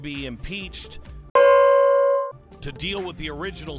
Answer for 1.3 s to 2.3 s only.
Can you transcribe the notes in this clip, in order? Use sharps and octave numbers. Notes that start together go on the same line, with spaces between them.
B4 C#5 C6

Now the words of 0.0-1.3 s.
be impeached